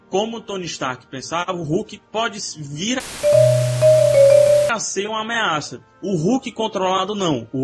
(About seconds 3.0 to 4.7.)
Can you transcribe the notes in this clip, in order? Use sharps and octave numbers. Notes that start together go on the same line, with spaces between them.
D5
B2 D#5
D#5
D5
C#5
D5
D5